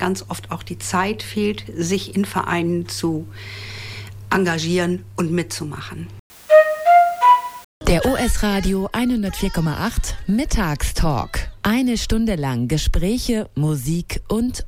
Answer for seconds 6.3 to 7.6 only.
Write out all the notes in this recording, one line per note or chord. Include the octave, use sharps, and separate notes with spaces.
D#5
F5
B5